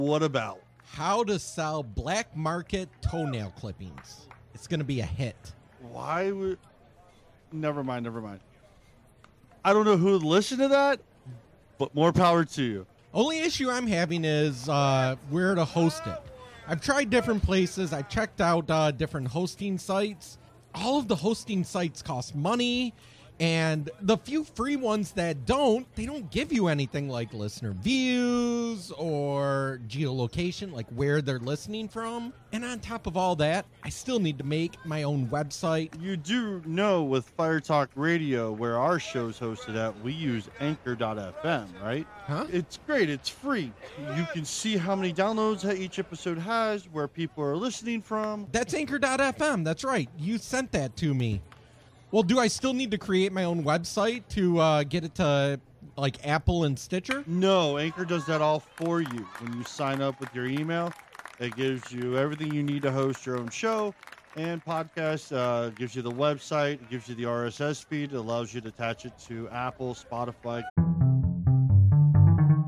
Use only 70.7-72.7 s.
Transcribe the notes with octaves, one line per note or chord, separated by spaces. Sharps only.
F2 E3
C3
F2
C3
G2
D3
G2 D3
E3
D3 D#3
D#3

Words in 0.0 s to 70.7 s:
what about? How to sell black market toenail clippings. It's going to be a hit. Why would. Never mind, never mind. I don't know who would listen to that, but more power to you. Only issue I'm having is uh, where to host it. I've tried different places. I've checked out uh, different hosting sites. All of the hosting sites cost money, and the few free ones that don't, they don't give you anything like listener views or geolocation, like where they're listening from. And on top of all that, I still need to make my own website. You do know with Fire Talk Radio, where our show's hosted at, we use Anchor.fm, right? Huh? It's great. It's free. You can see how many downloads that each episode has, where people are listening from. That's Anchor.fm. That's right. You sent that to me. Well, do I still need to create my own website to uh, get it to like Apple and Stitcher? No, Anchor does that all for you. When you sign up with your email, it gives you everything you need to host your own show and podcast. Uh, gives you the website, gives you the RSS feed, it allows you to attach it to Apple, Spotify,